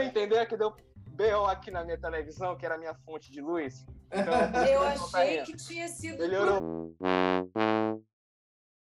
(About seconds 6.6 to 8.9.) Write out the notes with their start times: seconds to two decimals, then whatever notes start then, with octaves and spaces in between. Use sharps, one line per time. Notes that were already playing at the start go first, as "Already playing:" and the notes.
Already playing: E2
7.02 F#2
7.55 A2